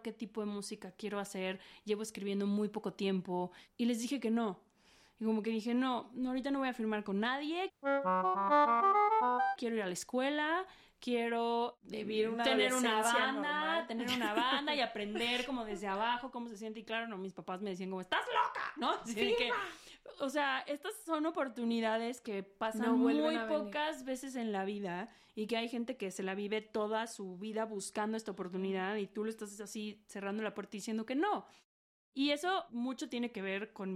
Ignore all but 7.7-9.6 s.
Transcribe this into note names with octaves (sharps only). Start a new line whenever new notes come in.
C#4
F#3
F#4
G3
D4
A#3
G4
G#4
A4
B3
G5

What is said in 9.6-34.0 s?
quiero ir a la escuela, quiero Vivir una tener una banda, normal. tener una banda y aprender como desde abajo cómo se siente. Y claro, no, mis papás me decían como, estás loca, ¿no? Así de que, o sea, estas son oportunidades que pasan No muy venir. pocas veces en la vida y que hay gente que se la vive toda su vida buscando esta oportunidad y tú le estás así cerrando la puerta y diciendo que no. Y eso mucho tiene que ver con